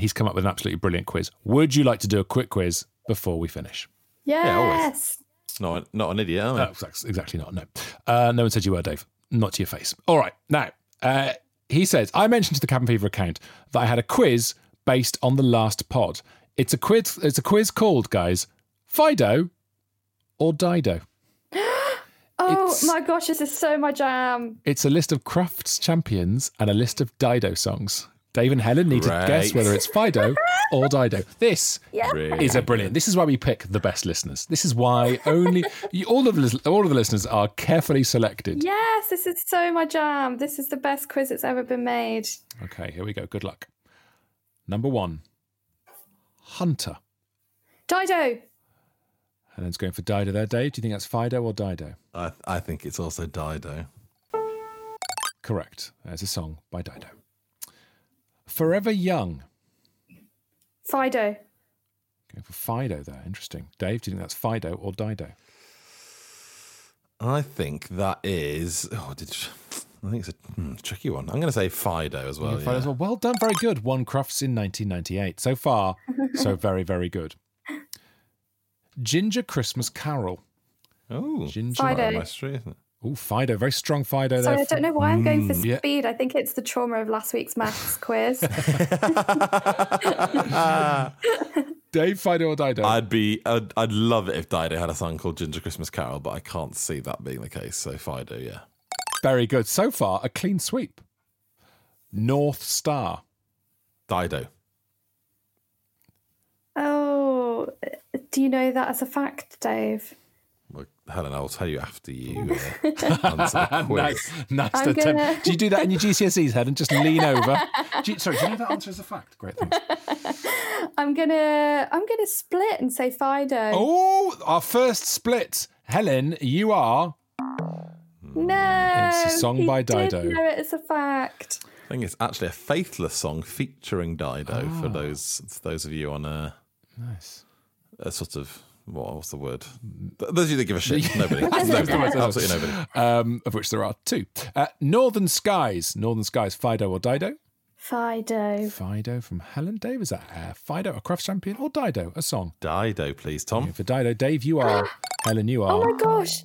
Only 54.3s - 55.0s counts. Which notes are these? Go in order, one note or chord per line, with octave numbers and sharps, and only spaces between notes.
A4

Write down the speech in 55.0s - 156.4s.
Correct. There's a song by Dido. Forever Young. Fido. Going for Fido there. Interesting. Dave, do you think that's Fido or Dido? I think that is. Oh, did I think it's a hmm, tricky one. I'm going to say Fido as well. Yeah, Fido yeah. as well. Well done. Very good. One Crufts in 1998. So far, so very, very good. Ginger Christmas Carol. Oh, Ginger. Fido. right my street, isn't it? Oh, Fido. Very strong Fido Sorry, there. I don't know why I'm going for mm, yeah. speed. I think it's the trauma of last week's maths quiz. Dave, Fido or Dido? I'd be. I'd, I'd love it if Dido had a song called Ginger Christmas Carol, but I can't see that being the case. So Fido, yeah. Very good. So far, a clean sweep. North Star. Dido. Oh, do you know that as a fact, Dave? Well, Helen, I'll tell you after you uh, answer the quiz. nice, nice I'm attempt. gonna- Do you do that in your GCSEs, Helen? Just lean over. Do you, sorry, do you know that answer as a fact? Great, thanks. I'm gonna I'm gonna split and say Fido. Oh, our first split. Helen, you are. no, It's a song he by did Dido. know it as a fact. I think it's actually a Faithless song featuring Dido Ah. for those those of you on a, Nice. A sort of what what's the word? Those of you that give a shit. Nobody. nobody. Absolutely nobody. Um, of which there are two. Uh, Northern Skies. Northern Skies, Fido or Dido? Fido. Fido from Helen. Davis. uh, Fido, a craft champion, or Dido, a song? Dido, please, Tom. For Dido, Dave, you are. Helen, you are. Oh my gosh,